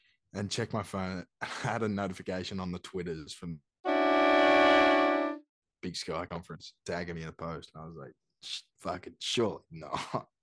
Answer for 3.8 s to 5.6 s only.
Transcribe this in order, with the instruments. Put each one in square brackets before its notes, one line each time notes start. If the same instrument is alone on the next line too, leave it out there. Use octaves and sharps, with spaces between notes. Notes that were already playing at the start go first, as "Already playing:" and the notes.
[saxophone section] C#4 D4 E4 F#4 D5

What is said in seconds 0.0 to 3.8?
and checked my phone. I had a notification on the Twitters from